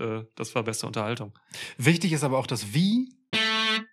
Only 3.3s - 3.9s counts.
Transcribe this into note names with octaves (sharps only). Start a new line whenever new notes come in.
A3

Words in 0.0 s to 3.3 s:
Äh, Das war beste Unterhaltung. Wichtig ist aber auch das Wie,